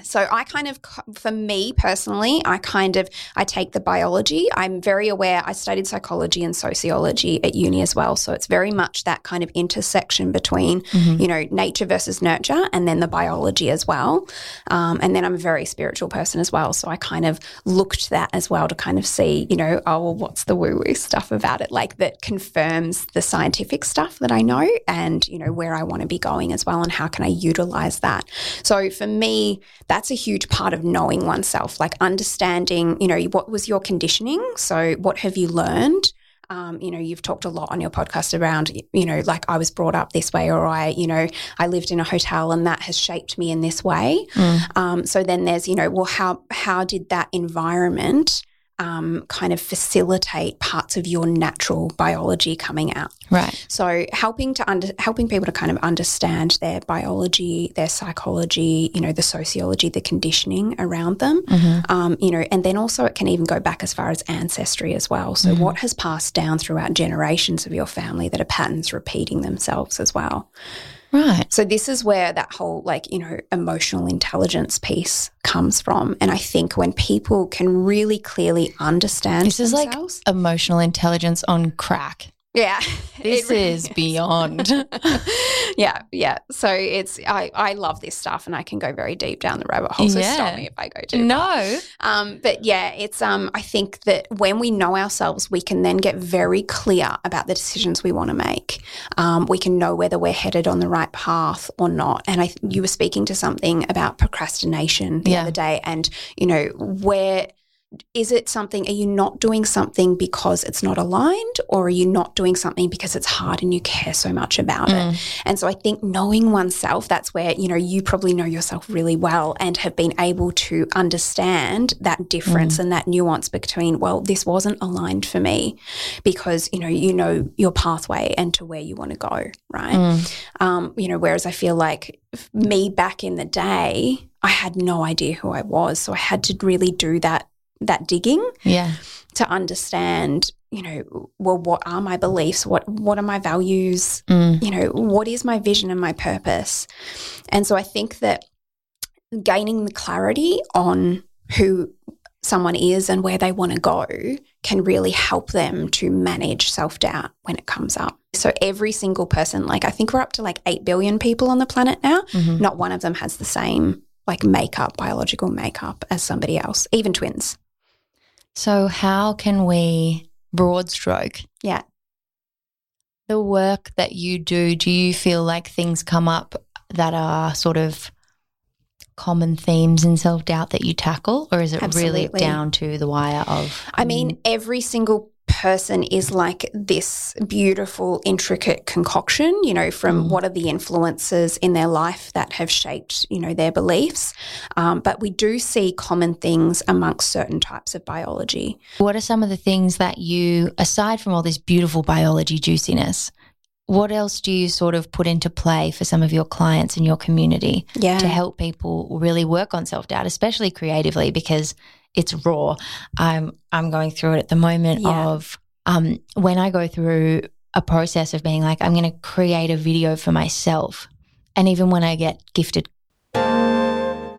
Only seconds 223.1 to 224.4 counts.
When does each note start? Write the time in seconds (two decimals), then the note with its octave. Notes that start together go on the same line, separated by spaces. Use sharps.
223.35 D#2 G#3 A#3 G#4 C5 A5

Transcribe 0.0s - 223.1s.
So I kind of, for me personally, I kind of, I take the biology. I'm very aware. I studied psychology and sociology at uni as well. So it's very much that kind of intersection between, mm-hmm. you know, nature versus nurture and then the biology as well. Um, and then I'm a very spiritual person as well. So I kind of looked that as well to kind of see, you know, oh, well, what's the woo woo stuff about it? Like that confirms the scientific stuff that I know and, you know, where I want to be going as well and how can I utilize that. So for me, that's a huge part of knowing oneself, like understanding, you know, what was your conditioning? So, what have you learned? Um, you know, you've talked a lot on your podcast around, you know, like I was brought up this way, or I, you know, I lived in a hotel and that has shaped me in this way. Mm. Um, so then there's, you know, well, how how did that environment um, kind of facilitate parts of your natural biology coming out. Right. So helping to under, helping people to kind of understand their biology, their psychology, you know, the sociology, the conditioning around them, mm-hmm. um, you know, and then also it can even go back as far as ancestry as well. So mm-hmm. what has passed down throughout generations of your family that are patterns repeating themselves as well. Right. So this is where that whole like, you know, emotional intelligence piece comes from. And I think when people can really clearly understand This is like emotional intelligence on crack. Yeah. This really is, is beyond. yeah, yeah. So it's I, I love this stuff and I can go very deep down the rabbit hole. So yeah. stop me if I go too No. Um, but yeah, it's um I think that when we know ourselves, we can then get very clear about the decisions we want to make. Um, we can know whether we're headed on the right path or not. And I you were speaking to something about procrastination the yeah. other day and you know where is it something, are you not doing something because it's not aligned, or are you not doing something because it's hard and you care so much about mm. it? And so I think knowing oneself, that's where, you know, you probably know yourself really well and have been able to understand that difference mm. and that nuance between, well, this wasn't aligned for me because, you know, you know your pathway and to where you want to go, right? Mm. Um, you know, whereas I feel like me back in the day, I had no idea who I was. So I had to really do that that digging. Yeah. To understand, you know, well, what are my beliefs? What what are my values? Mm. You know, what is my vision and my purpose? And so I think that gaining the clarity on who someone is and where they want to go can really help them to manage self doubt when it comes up. So, every single person, like I think we're up to like 8 billion people on the planet now, mm-hmm. not one of them has the same like makeup, biological makeup as somebody else, even twins. So, how can we broad stroke? Yeah. The work that you do, do you feel like things come up that are sort of common themes in self doubt that you tackle, or is it Absolutely. really down to the wire of? I mean, every single person is like this beautiful, intricate concoction, you know, from mm. what are the influences in their life that have shaped, you know, their beliefs. Um, but we do see common things amongst certain types of biology. What are some of the things that you, aside from all this beautiful biology juiciness, what else do you sort of put into play for some of your clients in your community yeah. to help people really work on self doubt, especially creatively? Because it's raw. I'm I'm going through it at the moment yeah. of um, when I go through a process of being like, I'm going to create a video for myself, and even when I get gifted